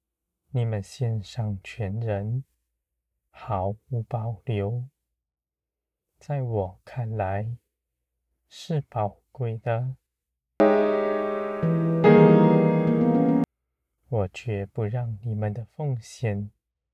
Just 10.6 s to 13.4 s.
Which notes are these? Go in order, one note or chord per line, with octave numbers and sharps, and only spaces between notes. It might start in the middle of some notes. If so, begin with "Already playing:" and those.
Already playing: G#3 D#4 G4 C#5 E5
E3
D#3 G3 A#3 D#4 G#4
E3
G3
A#3
B3
C#4
C#4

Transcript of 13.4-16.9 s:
我绝不让你们的奉献